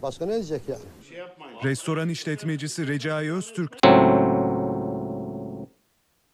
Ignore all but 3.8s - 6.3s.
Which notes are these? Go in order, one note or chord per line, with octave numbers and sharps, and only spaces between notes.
C#2 A2 F#3 C4